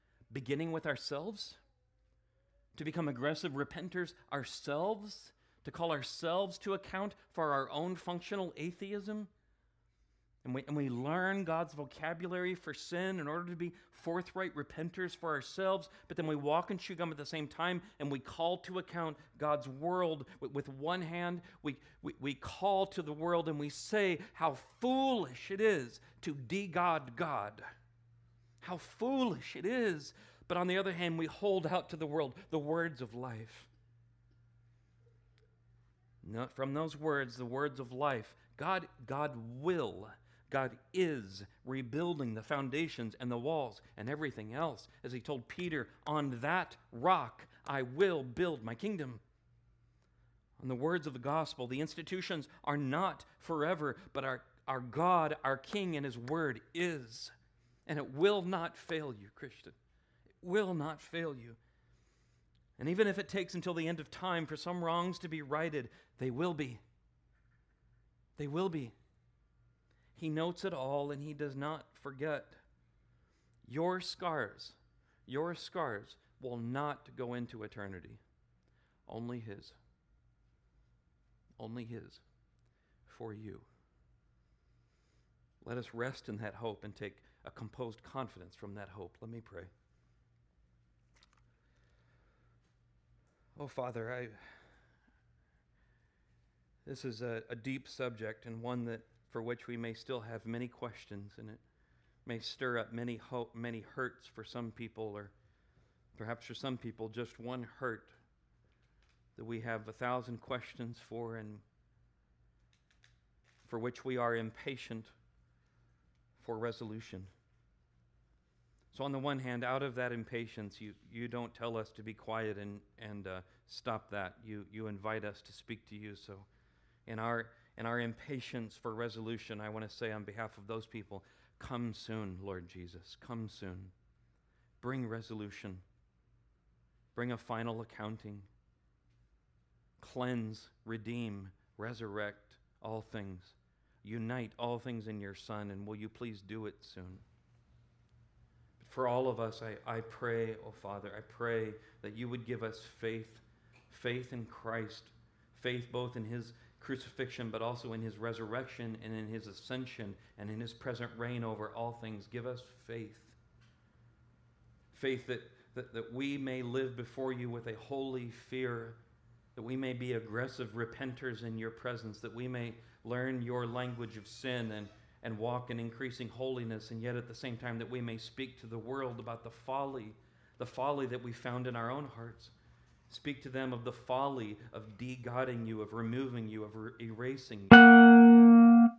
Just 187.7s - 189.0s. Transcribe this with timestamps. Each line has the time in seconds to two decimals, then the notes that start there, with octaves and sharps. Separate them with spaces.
187.72 A#3 F#5